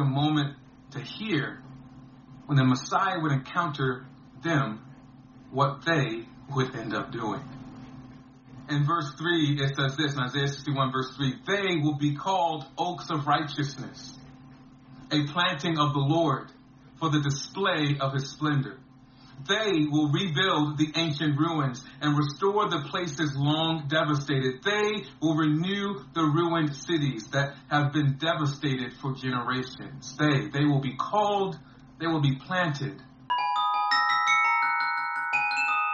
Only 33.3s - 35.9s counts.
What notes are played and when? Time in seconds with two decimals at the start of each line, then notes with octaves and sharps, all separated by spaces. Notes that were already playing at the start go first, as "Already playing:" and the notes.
Already playing: B5 G#6
33.38 G#5
33.56 D#6
33.74 G#5
33.91 E6 A#6
34.09 E6 B6
34.27 E6 C#7
34.44 A#5
34.62 F#6
34.80 F#6
34.98 F#6
35.16 F#6
35.33 G#5 D#7
35.51 F#6
35.57 E7
35.68 D#6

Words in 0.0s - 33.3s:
a moment to hear when the Messiah would encounter them, what they would end up doing. In verse 3, it says this in Isaiah 61, verse 3 They will be called oaks of righteousness, a planting of the Lord for the display of his splendor. They will rebuild the ancient ruins and restore the places long devastated. They will renew the ruined cities that have been devastated for generations. They, they will be called, they will be planted,